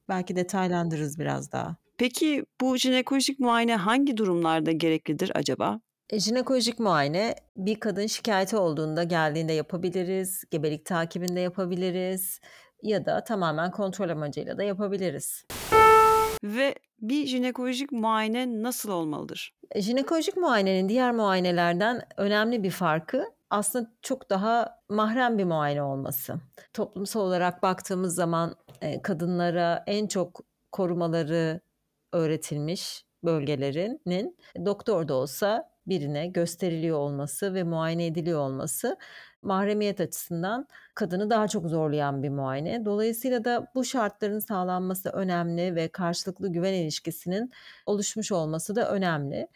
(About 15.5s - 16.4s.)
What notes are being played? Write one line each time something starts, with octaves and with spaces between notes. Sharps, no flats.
A4